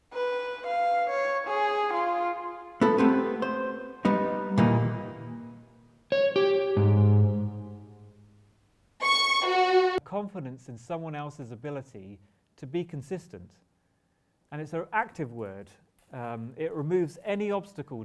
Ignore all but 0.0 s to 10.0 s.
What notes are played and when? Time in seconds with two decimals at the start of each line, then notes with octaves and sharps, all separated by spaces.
0.13 B4
0.67 F5
1.10 C#5
1.47 G#4
1.94 F4
2.81 B3 E4 A4
2.98 A3 B3 C4 G4 B4
3.42 C5
4.05 G3 B3 D#4
4.58 A#2 D#3 E3 G3 A#3 D#4
6.12 C#5
6.36 G4
6.77 G#2
9.03 C#6
9.46 F#4